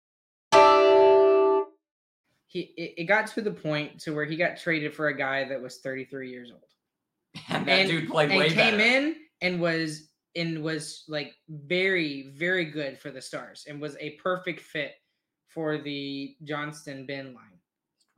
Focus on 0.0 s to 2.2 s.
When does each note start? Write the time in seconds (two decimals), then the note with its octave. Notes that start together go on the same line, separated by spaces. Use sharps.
0.52 D4 E4 G4 E5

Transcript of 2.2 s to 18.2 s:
he it, it got to the point to where he got traded for a guy that was 33 years old and that and- dude played and way came better. in and was and was like very very good for the Stars and was a perfect fit for the Johnston Benn line.